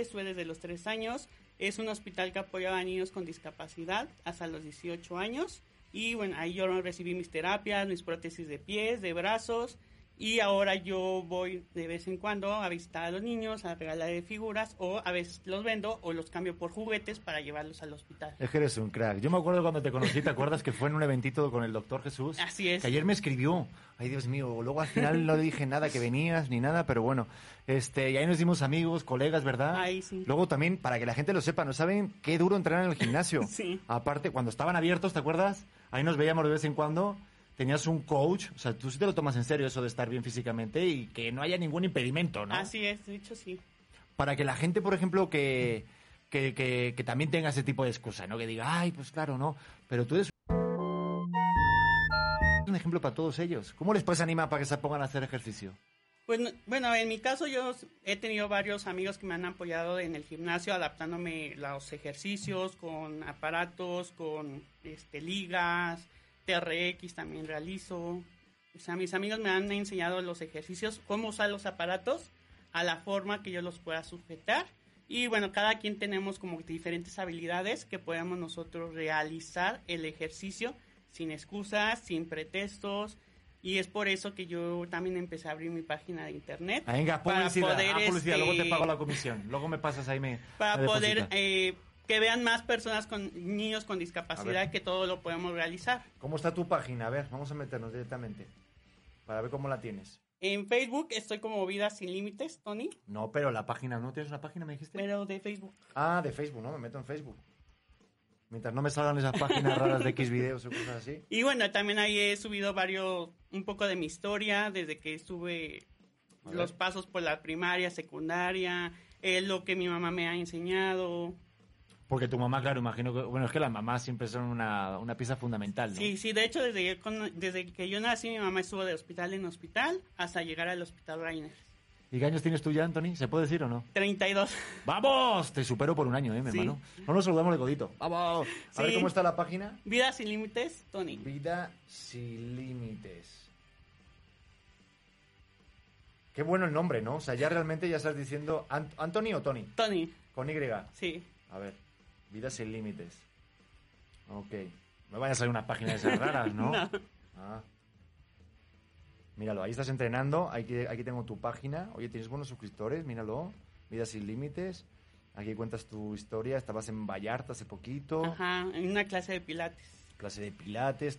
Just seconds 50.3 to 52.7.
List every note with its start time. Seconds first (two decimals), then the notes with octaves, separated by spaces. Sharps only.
50.50 F3 A3 B3
50.78 D2 C6
51.34 F#5 A#5
51.56 G1 D#2 A6
52.11 D#5 A5 F6
52.41 D#2 A#6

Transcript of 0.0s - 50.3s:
estuve desde los 3 años. Es un hospital que apoyaba a niños con discapacidad hasta los 18 años. Y bueno, ahí yo recibí mis terapias, mis prótesis de pies, de brazos. Y ahora yo voy de vez en cuando a visitar a los niños, a regalar figuras, o a veces los vendo o los cambio por juguetes para llevarlos al hospital. Es que eres un crack. Yo me acuerdo cuando te conocí, ¿te acuerdas que fue en un eventito con el doctor Jesús? Así es. Que ayer me escribió. Ay, Dios mío. Luego al final no le dije nada que venías ni nada, pero bueno. Este, y ahí nos dimos amigos, colegas, ¿verdad? Ahí sí. Luego también, para que la gente lo sepa, ¿no saben qué duro entrenar en el gimnasio? sí. Aparte, cuando estaban abiertos, ¿te acuerdas? Ahí nos veíamos de vez en cuando tenías un coach, o sea, tú sí te lo tomas en serio eso de estar bien físicamente y que no haya ningún impedimento, ¿no? Así es, de hecho sí. Para que la gente, por ejemplo, que, que, que, que, también tenga ese tipo de excusa, ¿no? Que diga, ay, pues claro, no. Pero tú eres